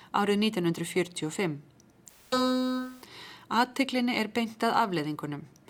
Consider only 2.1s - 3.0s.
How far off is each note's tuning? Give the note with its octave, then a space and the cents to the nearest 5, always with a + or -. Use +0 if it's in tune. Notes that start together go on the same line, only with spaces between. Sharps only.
C4 -45